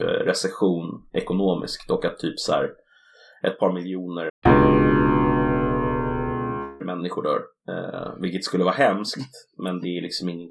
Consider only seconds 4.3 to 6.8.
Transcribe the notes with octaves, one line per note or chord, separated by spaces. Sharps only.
D1 C#2 B2 D3